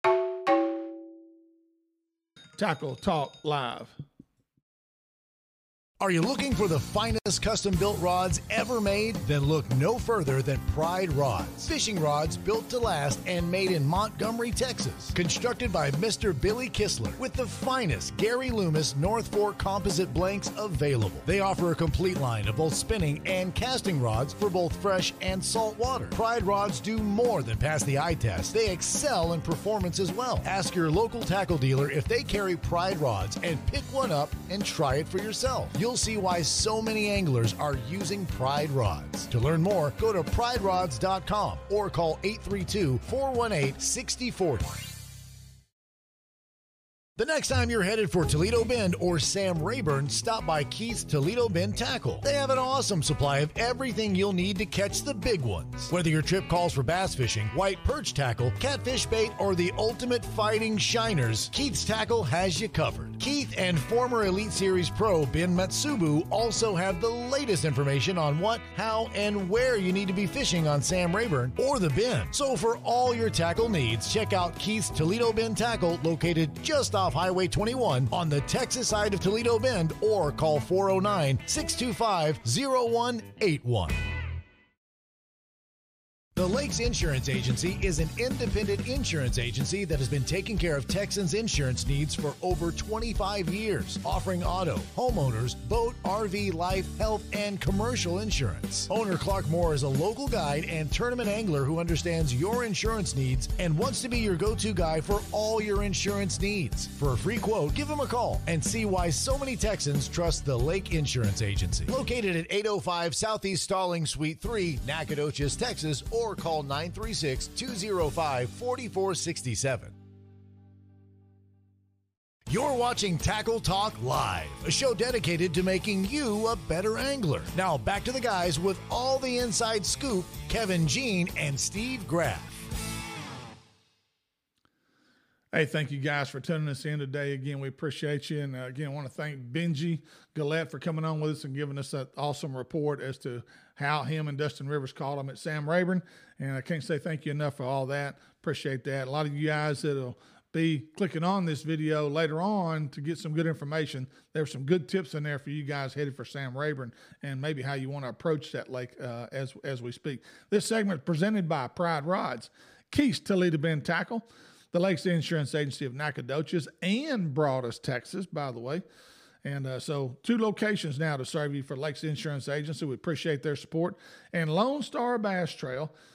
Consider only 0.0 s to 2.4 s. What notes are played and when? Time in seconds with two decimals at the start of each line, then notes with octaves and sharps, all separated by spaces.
0.04 F#4 E5 A5 C#6
0.47 E4 C#5 G5 C#6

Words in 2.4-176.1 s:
Tackle Talk Live. Are you looking for the finest custom built rods ever made? Then look no further than Pride Rods. Fishing rods built to last and made in Montgomery, Texas. Constructed by Mr. Billy Kistler with the finest Gary Loomis North Fork composite blanks available. They offer a complete line of both spinning and casting rods for both fresh and salt water. Pride Rods do more than pass the eye test, they excel in performance as well. Ask your local tackle dealer if they carry Pride Rods and pick one up and try it for yourself. You'll see why so many anglers are using Pride Rods. To learn more, go to priderods.com or call 832 418 6040. The next time you're headed for Toledo Bend or Sam Rayburn, stop by Keith's Toledo Bend Tackle. They have an awesome supply of everything you'll need to catch the big ones. Whether your trip calls for bass fishing, white perch tackle, catfish bait, or the ultimate fighting shiners, Keith's Tackle has you covered. Keith and former Elite Series pro Ben Matsubu also have the latest information on what, how, and where you need to be fishing on Sam Rayburn or the Bend. So for all your tackle needs, check out Keith's Toledo Bend Tackle located just off Highway 21 on the Texas side of Toledo Bend or call 409 625 0181. The Lakes Insurance Agency is an independent insurance agency that has been taking care of Texans' insurance needs for over 25 years, offering auto, homeowners, boat, RV, life, health, and commercial insurance. Owner Clark Moore is a local guide and tournament angler who understands your insurance needs and wants to be your go to guy for all your insurance needs. For a free quote, give him a call and see why so many Texans trust the Lake Insurance Agency. Located at 805 Southeast Stalling Suite 3, Nacogdoches, Texas, or or call 936 205 4467. You're watching Tackle Talk Live, a show dedicated to making you a better angler. Now back to the guys with all the inside scoop Kevin Jean and Steve Graff. Hey, thank you guys for tuning us in today. Again, we appreciate you. And uh, again, I want to thank Benji Gullett for coming on with us and giving us that awesome report as to how him and Dustin Rivers called him at Sam Rayburn. And I can't say thank you enough for all that. Appreciate that. A lot of you guys that'll be clicking on this video later on to get some good information. There's some good tips in there for you guys headed for Sam Rayburn and maybe how you want to approach that lake uh, as as we speak. This segment is presented by Pride Rods, Keith's Toledo Bend Tackle the Lakes Insurance Agency of Nacogdoches and Broadus, Texas, by the way. And uh, so, two locations now to serve you for Lakes Insurance Agency. We appreciate their support. And Lone Star Bass Trail.